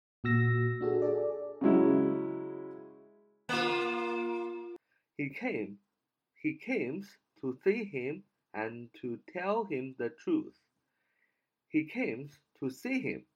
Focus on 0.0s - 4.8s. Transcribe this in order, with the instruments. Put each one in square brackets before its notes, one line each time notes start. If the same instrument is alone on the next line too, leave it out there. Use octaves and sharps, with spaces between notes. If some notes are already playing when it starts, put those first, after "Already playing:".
[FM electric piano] A#2 F#4 E6 A#6
D4 F#4 G#4 A4
G#4 A4 D5
[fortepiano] C#3 F#3 G#3 E4
[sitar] A#3 F4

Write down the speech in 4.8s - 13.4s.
He came, he came to see him and to tell him the truth. He came to see him.